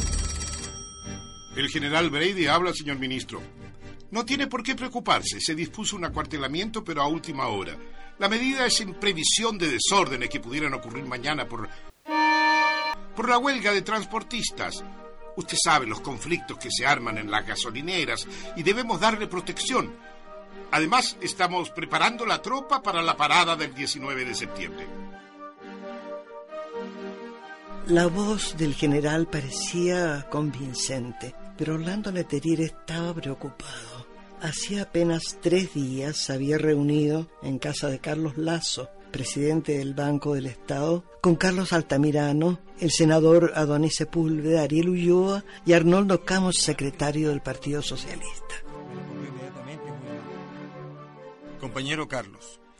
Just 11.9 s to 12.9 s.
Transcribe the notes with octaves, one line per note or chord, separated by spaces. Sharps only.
D#4 D5